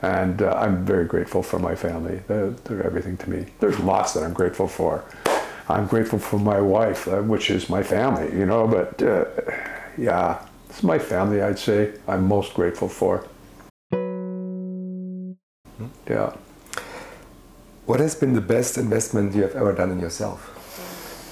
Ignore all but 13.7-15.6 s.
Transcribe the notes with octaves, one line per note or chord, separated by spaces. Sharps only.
F#3 B4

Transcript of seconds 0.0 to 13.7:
And uh, I'm very grateful for my family. They're, they're everything to me. There's lots that I'm grateful for. I'm grateful for my wife, uh, which is my family, you know, but uh, yeah, it's my family, I'd say, I'm most grateful for.